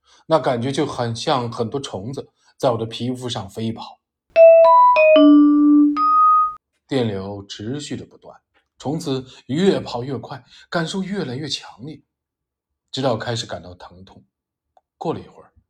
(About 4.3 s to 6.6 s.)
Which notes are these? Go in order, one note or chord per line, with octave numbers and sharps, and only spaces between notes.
E5
B5
D#5
D4
D#6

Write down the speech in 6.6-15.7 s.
电流持续的不断，从此越跑越快，感受越来越强烈，直到开始感到疼痛。过了一会儿，